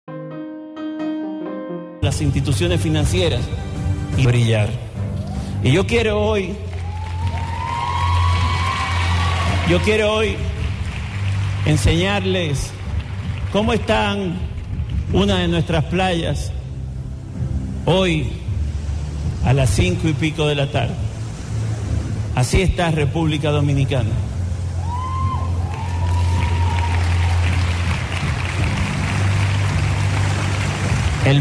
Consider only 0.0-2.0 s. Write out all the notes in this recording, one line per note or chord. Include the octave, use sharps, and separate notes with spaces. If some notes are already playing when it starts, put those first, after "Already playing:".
D#3 C4
D#4
D#4
F3 D#4
G3
F3
G3 C4
F3